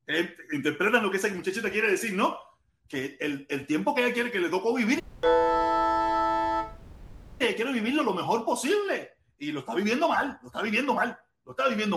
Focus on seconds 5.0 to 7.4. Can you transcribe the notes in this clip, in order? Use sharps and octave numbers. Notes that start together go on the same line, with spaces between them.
E4 A4 B4